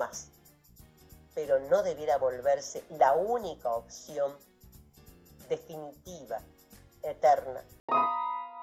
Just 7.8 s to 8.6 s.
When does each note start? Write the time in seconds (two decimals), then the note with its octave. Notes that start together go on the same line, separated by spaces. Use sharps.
7.89 A#5
7.91 D#6
7.94 F5
7.97 B5